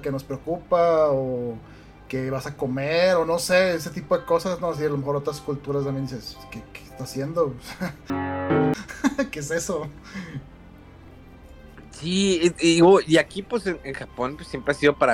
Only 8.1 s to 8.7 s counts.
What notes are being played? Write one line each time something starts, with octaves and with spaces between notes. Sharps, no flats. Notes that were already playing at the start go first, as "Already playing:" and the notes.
Already playing: F#2 C#3
C3 D#3 A4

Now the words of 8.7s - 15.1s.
¿Qué es eso? Sí, y, y aquí pues en, Japón pues, siempre ha sido para